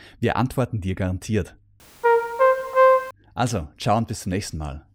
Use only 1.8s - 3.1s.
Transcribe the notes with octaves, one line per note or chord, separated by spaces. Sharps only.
A#4
C5
C5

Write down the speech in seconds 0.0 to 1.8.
Wir antworten dir garantiert.